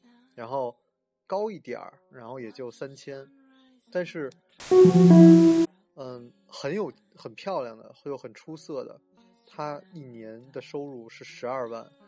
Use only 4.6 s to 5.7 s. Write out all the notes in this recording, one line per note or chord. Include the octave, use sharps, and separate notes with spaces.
F#4
F3
E4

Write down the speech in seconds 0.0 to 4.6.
然后高一点儿，然后也就三千，但是